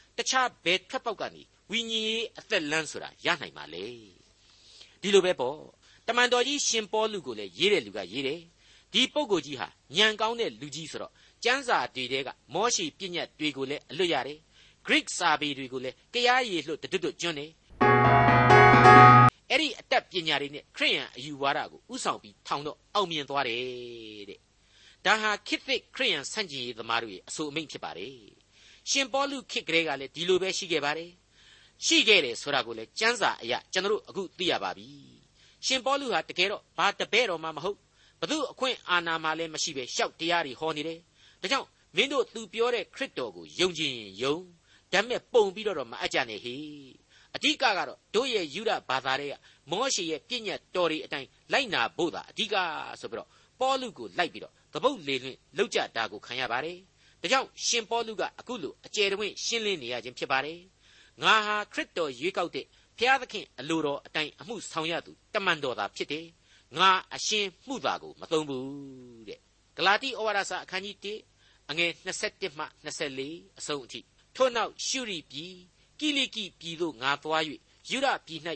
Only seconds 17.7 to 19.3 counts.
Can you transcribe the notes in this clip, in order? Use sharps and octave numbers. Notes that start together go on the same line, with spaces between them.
B2 F#4 G#4
C#2
B2
C#2 F#4 G#4
B2
F#4 G#4
B2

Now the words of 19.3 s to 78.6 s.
အဲ့ဒီအတတ်ပညာတွေနဲ့ခရိယန်အယူဝါဒကိုဥဆောင်ပြီးထောင်တော့အောင်မြင်သွားတယ်တဲ့ဒါဟာခေတ်သစ်ခရိယန်ဆန့်ကျင်ရေးသမားတို့ရဲ့အဆိုအမိန့်ဖြစ်ပါတယ်ရှင်ပေါလုခေတ်ကလေးကလည်းဒီလိုပဲရှိခဲ့ပါတယ်ရှိခဲ့တယ်ဆိုတာကိုလည်းစံစာအရကျွန်တော်တို့အခုသိရပါပြီရှင်ပေါလုဟာတကယ်တော့ဘာတပည့်တော်မှမဟုတ်ဘသူအခွင့်အာဏာမှလည်းမရှိပဲရှောက်တရားတွေဟောနေတယ်ဒါကြောင့်မင်းတို့သူပြောတဲ့ခရစ်တော်ကိုယုံကြည်ရင်ယုံဒါပေမဲ့ပုံပြီးတော့မအပ်ကြနဲ့ဟေအဓိကကတော့တို့ရဲ့ယူရဘာသာတွေကမောရှေရဲ့ပြည့်ညတ်တော်တွေအတိုင်းလိုက်နာဖို့သာအဓိကဆိုပြီးတော့ပေါလုကိုလိုက်ပြီးတော့သဘုတ်လေလွင့်လောက်ကြတာကိုခံရပါတယ်ဒါကြောင့်ရှင်ပေါလုကအခုလိုအကျယ်တဝင့်ရှင်းလင်းနေရခြင်းဖြစ်ပါတယ်ငါဟာခရစ်တော်ရွေးကောက်တဲ့ဖျားသခင်အလိုတော်အတိုင်းအမှုဆောင်ရသူတမန်တော်သာဖြစ်တယ်ငါအရှင်မှုသာကိုမသုံးဘူးတဲ့ဂလာတိဩဝါဒစာအခန်းကြီး 1အငယ် 27မှ24အဆုံးအထိ ထို့နောက်ရှုရီပြည်ကိလိကိပြည်သို့ငါသွား၍ယူရပြည်၌